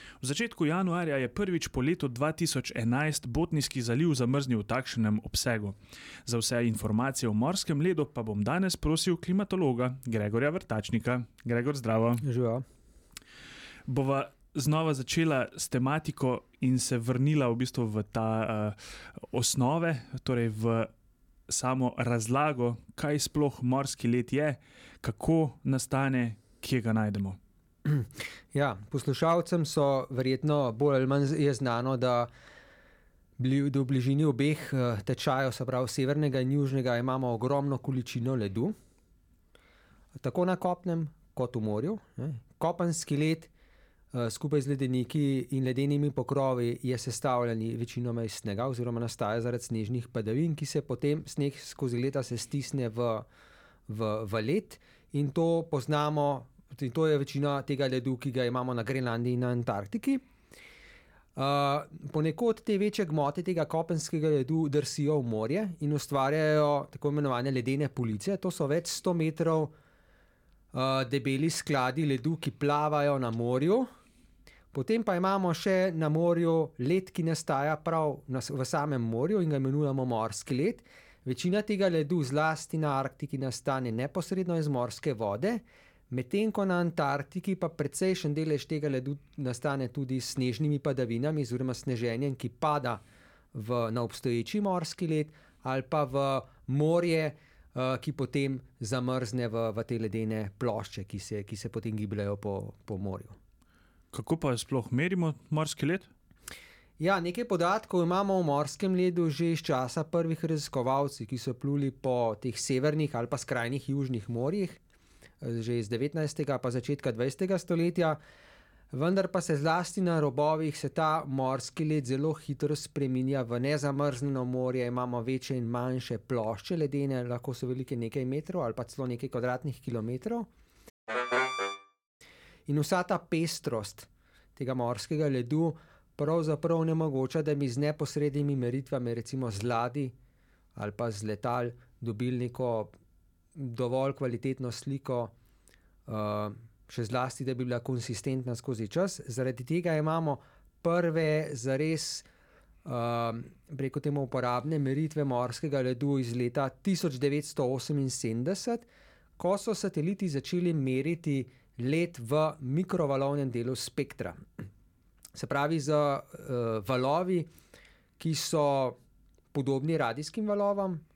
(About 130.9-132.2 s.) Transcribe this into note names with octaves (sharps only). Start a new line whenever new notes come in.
A2
B2 D6
B2
C3
G2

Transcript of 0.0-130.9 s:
V začetku januarja je prvič po letu 2011 Botnijski zaliv zamrznil v takšnem obsegu. Za vse informacije o morskem ledu pa bom danes prosil klimatologa Gregorja Vrtačnika. Gregor, zdravo. Živijo. Bova znova začela s tematiko in se vrnila v bistvu v ta uh, osnove, torej v samo razlago, kaj sploh morski led je, kako nastane, kje ga najdemo. Ja, poslušalcem so verjetno bolj ali manj je znano, da v bližini obeh eh, tečajev, se pravi severnega in južnega, imamo ogromno količino ledu, tako na kopnem kot v morju. Kopenski led Eh, skupaj z ledeniki in ledenimi pokrovi je sestavljen večinoma iz snega, oziroma nastaja zaradi snežnih padavin, ki se potem sneg skozi leta stisne v, v, v led. In to poznamo, in to je večina tega ledu, ki ga imamo na Grenlandiji in na Antarktiki. Uh, ponekod te večje gmote tega kopenskega ledu drsijo v morje in ustvarjajo tako imenovane ledene police. To so več sto metrov uh, debeli skladi ledu, ki plavajo na morju, Potem pa imamo še na morju led, ki nastaja prav na, v samem morju in ga imenujemo morski led. Večina tega ledu, zlasti na Arktiki, nastane neposredno iz morske vode, medtem ko na Antarktiki pa precejšen delež tega ledu nastane tudi s snežnimi padavinami, oziroma sneženjem, ki pada v, na obstoječi morski led ali pa v morje, uh, ki potem zamrzne v, v te ledene plošče, ki se, ki se potem gibljajo po, po morju. Kako pa sploh merimo morski led? Ja, nekaj podatkov imamo o morskem ledu že iz časa prvih raziskovalcev, ki so pluli po teh severnih ali pa skrajnih južnih morjih, že iz 19. pa začetka 20. stoletja. Vendar pa se zlasti na robovih se ta morski led zelo hitro spremenja v nezamrznjeno morje. Imamo večje in manjše plošče ledene, lahko so velike nekaj metrov ali pa celo nekaj kvadratnih kilometrov.